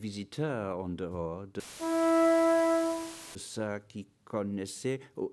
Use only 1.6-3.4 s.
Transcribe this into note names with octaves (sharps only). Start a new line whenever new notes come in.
E4